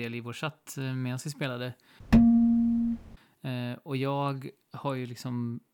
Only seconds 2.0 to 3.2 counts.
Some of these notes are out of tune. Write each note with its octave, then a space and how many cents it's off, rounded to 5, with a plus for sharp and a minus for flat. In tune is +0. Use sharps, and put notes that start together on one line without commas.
A#3 +0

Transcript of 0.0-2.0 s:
del i vår chatt eh, medan vi spelade.